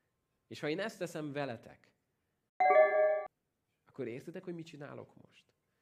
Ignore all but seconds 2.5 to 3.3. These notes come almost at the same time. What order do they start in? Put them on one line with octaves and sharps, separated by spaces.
F#5 D5 G#4 D#5 G5